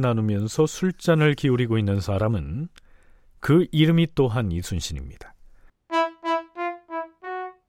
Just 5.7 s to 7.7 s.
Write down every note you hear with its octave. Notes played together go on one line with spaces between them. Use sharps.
E4
E4
F4
E4
F#4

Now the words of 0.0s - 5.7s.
나누면서 술잔을 기울이고 있는 사람은 그 이름이 또한 이순신입니다.